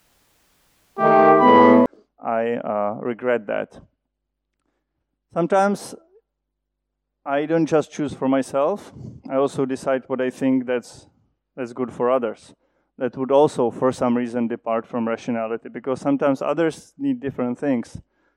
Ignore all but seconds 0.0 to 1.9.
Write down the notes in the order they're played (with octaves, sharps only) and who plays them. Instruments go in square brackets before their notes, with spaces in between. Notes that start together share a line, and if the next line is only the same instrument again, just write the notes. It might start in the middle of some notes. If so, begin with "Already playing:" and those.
[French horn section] D#3 A3 [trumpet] G4
[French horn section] A2 G#3 B3 [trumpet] B5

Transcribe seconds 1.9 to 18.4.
I uh, regret that. Sometimes I don't just choose for myself. I also decide what I think that's, that's good for others. That would also, for some reason, depart from rationality because sometimes others need different things.